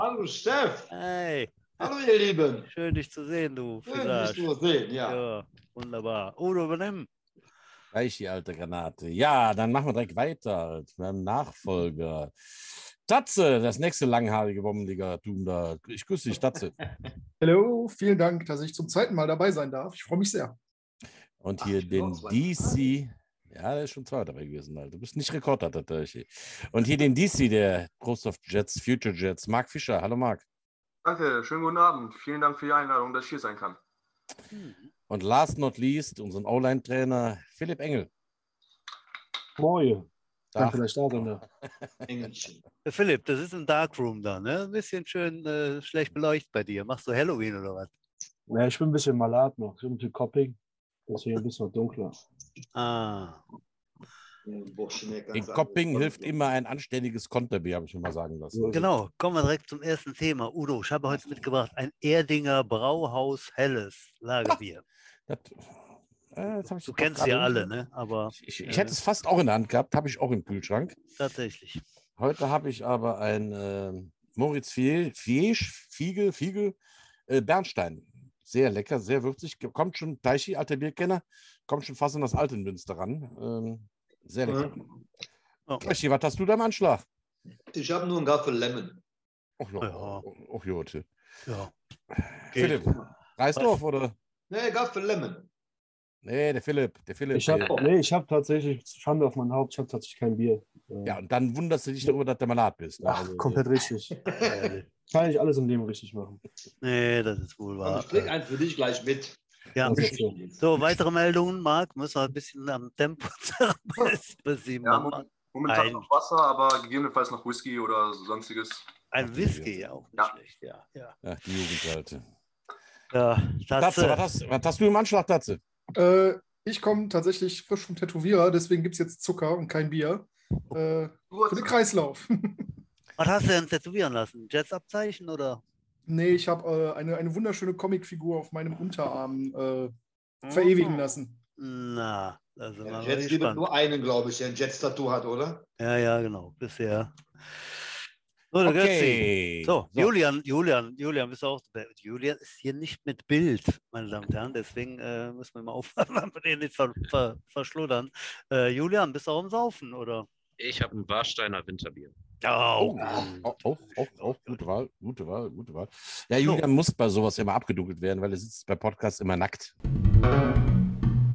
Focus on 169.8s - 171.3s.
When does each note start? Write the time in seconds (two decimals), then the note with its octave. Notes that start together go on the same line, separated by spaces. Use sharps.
169.84 C#3
169.95 F#2
170.05 G#2
170.14 A2
170.23 B2
170.32 C#3
170.44 B2
170.56 B2
170.68 F#2
171.03 B2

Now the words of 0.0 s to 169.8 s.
Hallo Steff. Hey. Hallo ihr Lieben. Schön dich zu sehen, du. Schön dich zu sehen, ja. ja. Wunderbar. Udo, übernimm. Gleich die alte Granate. Ja, dann machen wir direkt weiter mit einem Nachfolger. Tatze, das nächste langhaarige Bombenliga-Tum da. Ich grüße dich, Tatze. Hallo, vielen Dank, dass ich zum zweiten Mal dabei sein darf. Ich freue mich sehr. Und hier Ach, den DC, ja, der ist schon zwei dabei gewesen. Alter. Du bist nicht Rekorder, tatsächlich. Und hier den DC, der Großoft Jets, Future Jets, Marc Fischer. Hallo, Marc. Danke, schönen guten Abend. Vielen Dank für die Einladung, dass ich hier sein kann. Und last not least, unseren O-Line-Trainer Philipp Engel. Moin. Danke, dass ich da bin. Philipp, das ist ein Darkroom da, ne? Ein bisschen schön äh, schlecht beleuchtet bei dir. Machst du Halloween oder was? Ja, ich bin ein bisschen malat noch. Ich bin ein bisschen Copping. Deswegen ein bisschen dunkler. Ah. In Copping hilft immer ein anständiges Konterbier, habe ich schon mal sagen lassen. Genau, kommen wir direkt zum ersten Thema. Udo, ich habe heute mitgebracht ein Erdinger Brauhaus Helles Lagerbier. Das, äh, du kennst ja alle, ne? Aber, ich, ich, ich, hätte es fast auch in der Hand gehabt, habe ich auch im Kühlschrank. Tatsächlich. Heute habe ich aber ein äh, Moritz Fiesch, Fiegel, Fiegel, äh, Bernstein sehr lecker, sehr würzig. Kommt schon, Teichi, alter Bierkenner, kommt schon fast an das alte Münster ran. Ähm, sehr lecker. Oh. Teichi, was hast du da im Anschlag? Ich habe nur einen Gaffel Lemon. Ach ja, ja. Ach, Jote. Ja. Philipp, Reisdorf oder? Nee, Gaffel Lemon. Nee, der Philipp, der Philipp. Ich habe nee, hab tatsächlich, Schande auf mein Haupt, ich habe tatsächlich kein Bier. Ja, und dann wunderst du dich darüber, dass du Malat bist. Ne? Ach, also, komplett richtig. Kann ich alles im Leben richtig machen. Nee, das ist wohl wahr. Ich bringe einen für dich gleich mit. Ja, so, weitere Meldungen, Marc, müssen wir ein bisschen am Tempo bis sie ja, momentan ein, noch Wasser, aber gegebenenfalls noch Whisky oder sonstiges. Ein Whisky, ja, auch nicht ja. schlecht, ja. ja. Ach, die Jugendalte. Ja, Tatze, was, hast, was hast du im Anschlag, Tatze? Äh, Ich komme tatsächlich frisch vom Tätowierer, deswegen gibt es jetzt Zucker und kein Bier. Äh, für den Kreislauf. Was hast du denn tätowieren lassen? Jets-Abzeichen oder? Nee, ich habe äh, eine, eine wunderschöne Comicfigur auf meinem Unterarm äh, verewigen lassen. Na, also Ja, mal Jets gibt nur einen, glaube ich, der ein Jets-Tattoo hat, oder? Ja, ja, genau, bisher. So. Okay. So, Julian, Julian, Julian, bist du auch dabei? Julian ist hier nicht mit Bild, meine Damen und Herren, deswegen äh, müssen wir mal aufpassen, dass wir den nicht ver ver verschluddern. Äh, Julian, bist du auch am Saufen, oder? Ich habe ein Warsteiner Winterbier. Oh, Auch, auch, auch, auch, gute Wahl, gute Wahl, gute Wahl. Ja, Julian muss bei sowas immer abgedunkelt werden, weil er sitzt bei Podcasts immer nackt